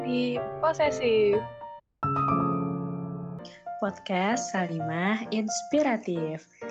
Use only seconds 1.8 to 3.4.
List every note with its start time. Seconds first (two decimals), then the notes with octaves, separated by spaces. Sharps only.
2.03 C#3 E6
2.16 D#6
2.28 F3 A3 C#4 D6
2.40 D#6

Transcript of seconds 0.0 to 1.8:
di Posesif.